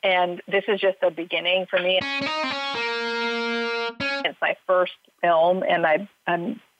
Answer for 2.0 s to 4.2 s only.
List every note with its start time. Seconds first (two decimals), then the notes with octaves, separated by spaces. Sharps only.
2.01 C#4
2.22 C#4
2.26 D#4
2.44 C4
2.51 C#4
2.75 A#3
4.00 C#4